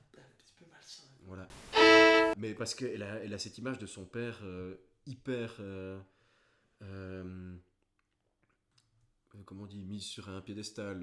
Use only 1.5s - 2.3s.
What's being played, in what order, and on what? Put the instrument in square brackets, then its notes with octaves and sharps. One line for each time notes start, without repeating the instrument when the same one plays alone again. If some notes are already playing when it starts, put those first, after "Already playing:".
[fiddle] E4 A4